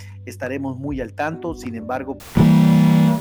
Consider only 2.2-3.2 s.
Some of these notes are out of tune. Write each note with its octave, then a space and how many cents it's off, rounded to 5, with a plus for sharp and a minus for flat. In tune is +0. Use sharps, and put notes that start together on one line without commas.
E3 -20 G3 -15 A#3 -25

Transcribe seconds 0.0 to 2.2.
estaremos muy al tanto, sin embargo,